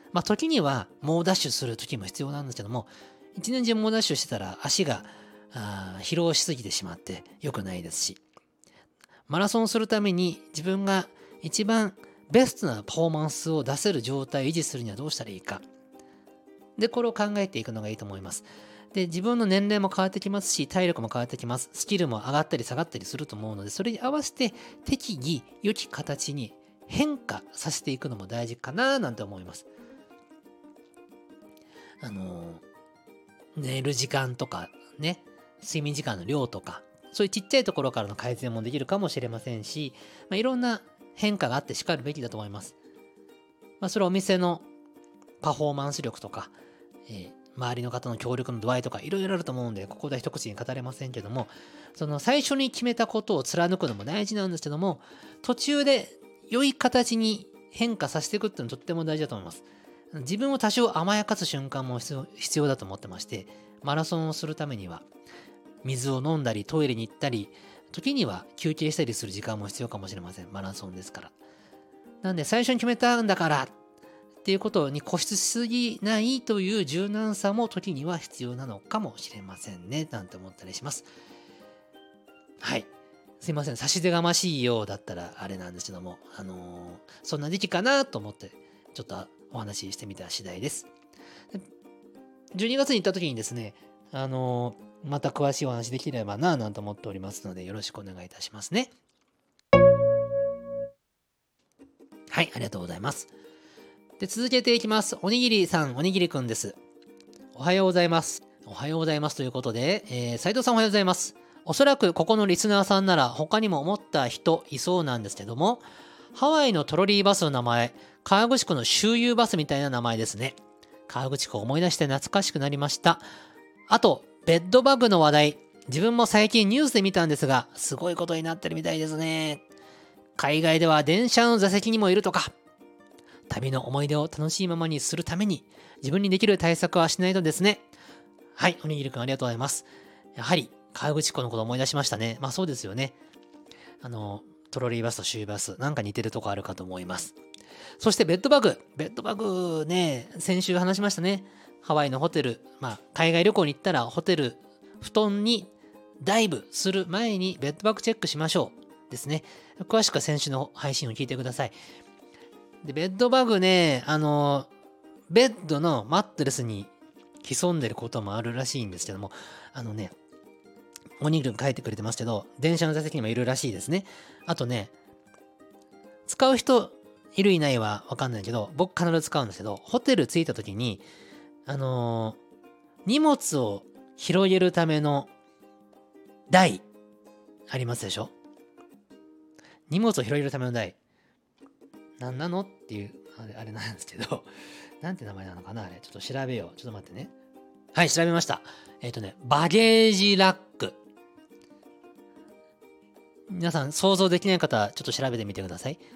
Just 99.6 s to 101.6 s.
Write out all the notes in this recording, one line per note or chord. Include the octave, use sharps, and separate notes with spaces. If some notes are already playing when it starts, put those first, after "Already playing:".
A#1 C#5